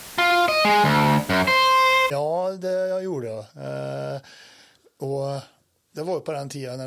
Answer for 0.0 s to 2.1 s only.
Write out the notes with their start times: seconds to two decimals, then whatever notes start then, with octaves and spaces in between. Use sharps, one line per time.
0.18 F4
0.48 D#5
0.65 G#3
0.84 D2
1.30 F#2
1.48 C5